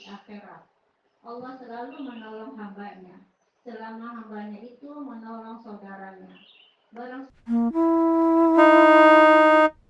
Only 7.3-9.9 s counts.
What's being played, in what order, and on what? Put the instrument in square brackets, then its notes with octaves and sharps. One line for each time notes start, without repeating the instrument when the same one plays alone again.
[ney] A#3
E4
[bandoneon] D#4